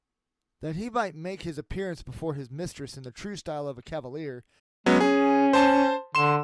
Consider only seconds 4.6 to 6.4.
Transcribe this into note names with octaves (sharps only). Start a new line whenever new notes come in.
F#3 G#3 B3 C#4
C#4 G#4
C5 A5 C6
D3 C6 E7